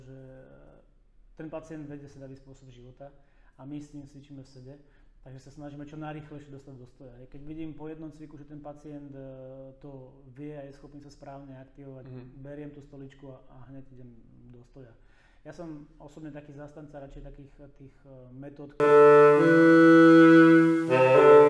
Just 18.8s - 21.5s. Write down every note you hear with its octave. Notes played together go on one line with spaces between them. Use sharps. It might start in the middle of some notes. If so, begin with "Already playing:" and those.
Already playing: D3
E3
C3
D3